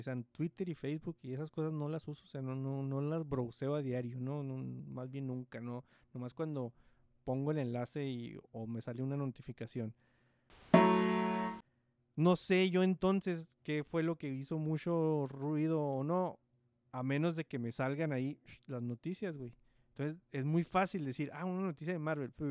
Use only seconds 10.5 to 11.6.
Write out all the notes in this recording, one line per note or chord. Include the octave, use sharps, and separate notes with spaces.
F#3 A3 E4